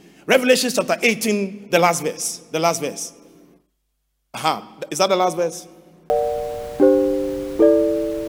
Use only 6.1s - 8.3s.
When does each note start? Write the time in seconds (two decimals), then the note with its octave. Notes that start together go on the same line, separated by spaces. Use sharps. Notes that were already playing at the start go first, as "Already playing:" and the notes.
Already playing: A#4 D5 F#5
6.80 D4 G4 C5
7.59 E4 A4 D5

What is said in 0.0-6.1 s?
Revelation chapter 18, the last verse. The last verse. Aha. Is that the last verse?